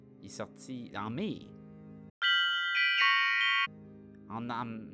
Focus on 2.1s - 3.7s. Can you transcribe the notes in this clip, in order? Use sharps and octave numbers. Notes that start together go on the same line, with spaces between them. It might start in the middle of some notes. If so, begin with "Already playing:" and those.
F6 G6 B6 F#7 G7
B6 D7 D#7
C#6 A#6 B6 C#7 D#7 F7
G7